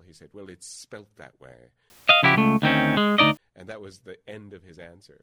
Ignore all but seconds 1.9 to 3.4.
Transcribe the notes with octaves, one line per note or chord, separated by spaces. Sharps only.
D#5 F5
C#3 F3 E4 F#4 G4
C#2 A3
D2 D#3 C4 C#4
G#3
D2 B2 D#4 D5 D#5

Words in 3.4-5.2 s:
And that was the end of his answer.